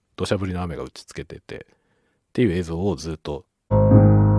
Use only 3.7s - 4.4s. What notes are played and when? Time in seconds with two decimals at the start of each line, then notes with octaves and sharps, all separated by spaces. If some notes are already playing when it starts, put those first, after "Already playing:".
Already playing: G#1
3.91 G#2 D#3